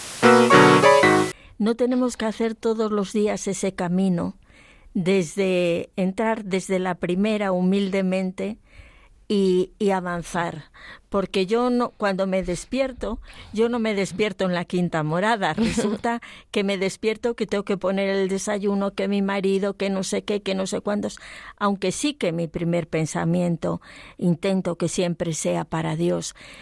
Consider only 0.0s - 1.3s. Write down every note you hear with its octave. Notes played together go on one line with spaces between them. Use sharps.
B2 A#3 F#4 B4 E6
B2 D3 F#3 A#4 C#5 C#6
G#4 C#5 D5 B5
G#2 D#3 F#4 B6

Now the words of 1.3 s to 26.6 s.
no tenemos que hacer todos los días ese camino desde entrar desde la primera humildemente y, y, avanzar. Porque yo no, cuando me despierto, yo no me despierto en la quinta morada. Resulta que me despierto que tengo que poner el desayuno, que mi marido, que no sé qué, que no sé cuántos. Aunque sí que mi primer pensamiento intento que siempre sea para Dios.